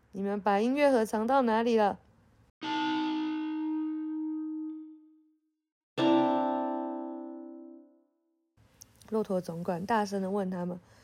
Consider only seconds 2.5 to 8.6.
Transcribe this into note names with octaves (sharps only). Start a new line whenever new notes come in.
D#4 A5
C4 D4 E4 A#5